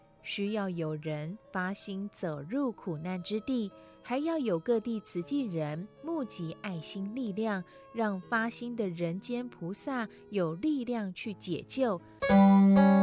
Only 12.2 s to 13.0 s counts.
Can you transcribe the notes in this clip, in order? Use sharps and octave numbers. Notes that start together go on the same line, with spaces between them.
C#5
G3 B4
C#4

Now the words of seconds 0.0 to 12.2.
需要有人发心走入苦难之地，还要有各地慈济人募集爱心力量，让发心的人间菩萨有力量去解救、